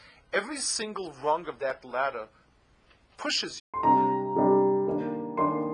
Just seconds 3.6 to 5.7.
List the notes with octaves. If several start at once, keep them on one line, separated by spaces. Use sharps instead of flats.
C6
C3 G3 D4 A#5
C3 G3 D4
D#3 A#3 D4
D#3 A#3 D4 C6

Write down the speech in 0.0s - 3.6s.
Every single rung of that ladder pushes